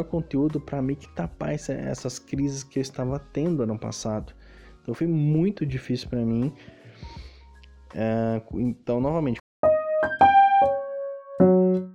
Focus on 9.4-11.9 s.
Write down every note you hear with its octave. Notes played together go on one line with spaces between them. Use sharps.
D#5
G6
G5
C#5
F#3